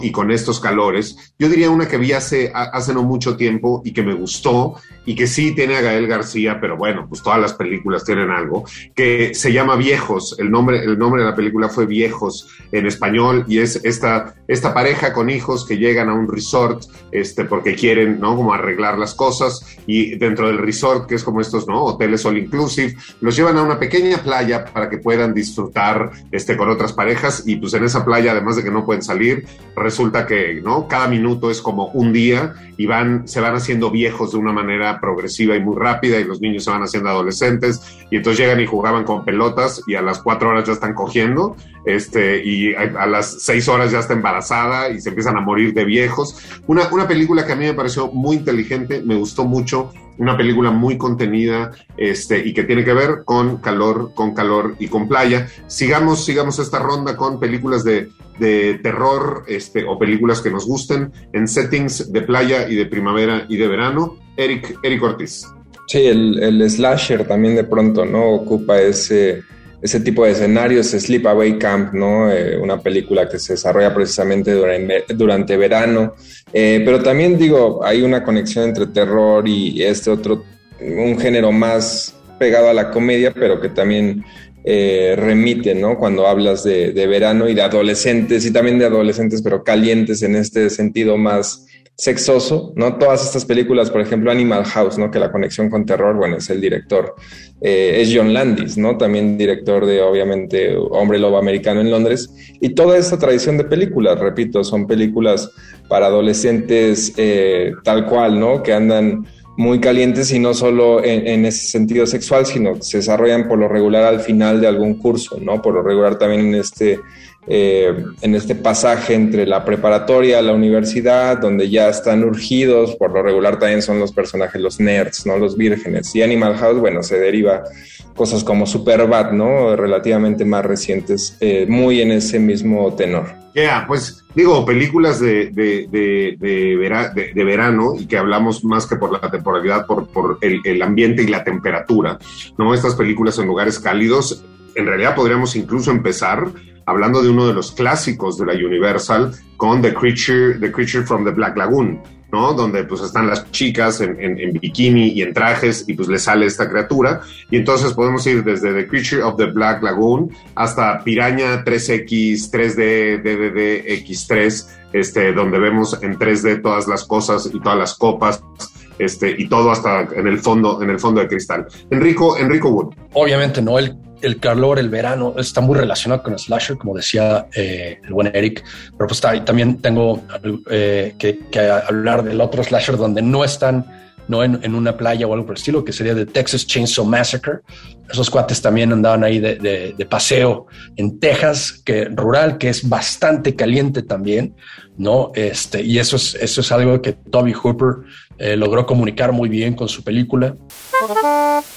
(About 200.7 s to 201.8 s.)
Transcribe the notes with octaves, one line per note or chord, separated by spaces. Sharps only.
C5
A3
G#3
A4
D4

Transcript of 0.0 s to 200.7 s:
Y con estos calores. Yo diría una que vi hace, hace no mucho tiempo y que me gustó y que sí tiene a Gael García, pero bueno, pues todas las películas tienen algo, que se llama Viejos. El nombre, el nombre de la película fue Viejos en español y es esta, esta pareja con hijos que llegan a un resort este, porque quieren, ¿no? Como arreglar las cosas y dentro del resort, que es como estos, ¿no? Hoteles all inclusive, los llevan a una pequeña playa para que puedan disfrutar este, con otras parejas y pues en esa playa, además de que no pueden salir, resulta que, ¿no? Cada minuto es como un día y van, se van haciendo viejos de una manera progresiva y muy rápida y los niños se van haciendo adolescentes y entonces llegan y jugaban con pelotas y a las cuatro horas ya están cogiendo este, y a, las seis horas ya está embarazada y se empiezan a morir de viejos. Una, una película que a mí me pareció muy inteligente, me gustó mucho, una película muy contenida este, y que tiene que ver con calor, con calor y con playa. Sigamos, sigamos esta ronda con películas de, de terror este, o películas que nos gusten en settings de playa y de primavera y de verano. Eric, Eric Ortiz. Sí, el, el slasher también de pronto, ¿no? Ocupa ese ese tipo de escenarios, Sleepaway Camp, ¿no? Eh, una película que se desarrolla precisamente durante, durante verano, eh, pero también digo, hay una conexión entre terror y este otro, un género más pegado a la comedia, pero que también eh, remite, ¿no? Cuando hablas de, verano y de adolescentes, y también de adolescentes, pero calientes en este sentido más sexoso, ¿no? Todas estas películas, por ejemplo, Animal House, ¿no? Que la conexión con terror, bueno, es el director, eh, es John Landis, ¿no? También director de, obviamente, Hombre Lobo Americano en Londres. Y toda esta tradición de películas, repito, son películas para adolescentes eh, tal cual, ¿no? Que andan muy calientes y no solo en, en, ese sentido sexual, sino que se desarrollan por lo regular al final de algún curso, ¿no? Por lo regular también en este eh, en este pasaje entre la preparatoria, la universidad, donde ya están urgidos, por lo regular también son los personajes, los nerds, ¿no? Los vírgenes. Y Animal House, bueno, se deriva cosas como Superbad, ¿no? Relativamente más recientes, eh, muy en ese mismo tenor. Ya, pues digo, películas de, de, de, de, verano y que hablamos más que por la temporalidad, por, por el, el, ambiente y la temperatura, ¿no? Estas películas en lugares cálidos, en realidad podríamos incluso empezar hablando de uno de los clásicos de la Universal con The Creature, The Creature from the Black Lagoon, ¿no? Donde pues están las chicas en, en, bikini y en trajes y pues le sale esta criatura. Y entonces podemos ir desde The Creature of the Black Lagoon hasta Piraña 3X, 3D, DDD, X3, este, donde vemos en 3D todas las cosas y todas las copas este, y todo hasta en el fondo, en el fondo de cristal. Enrico, Enrico Wood. Obviamente, no, el, el calor, el verano, está muy relacionado con el slasher, como decía eh, el buen Eric, pero pues también tengo eh, que, hablar del otro slasher donde no están no en, una playa o algo por el estilo, que sería de Texas Chainsaw Massacre. Esos cuates también andaban ahí de, paseo en Texas, que rural, que es bastante caliente también, ¿no? Este, y eso es, eso es algo que Toby Hooper eh, logró comunicar muy bien con su película,